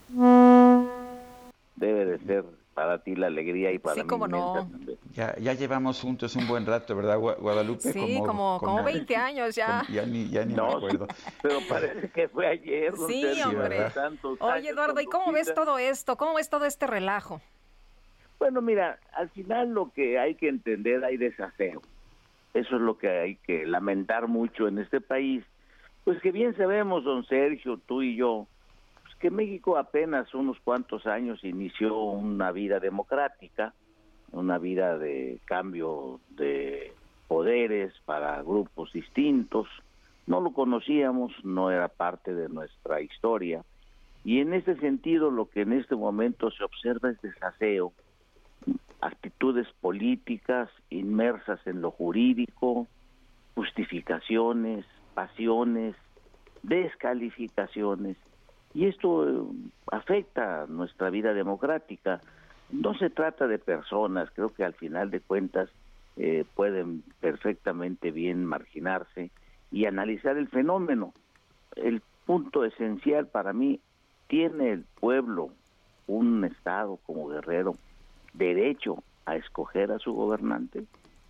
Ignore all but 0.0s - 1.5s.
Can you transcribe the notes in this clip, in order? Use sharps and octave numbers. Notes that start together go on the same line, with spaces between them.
B3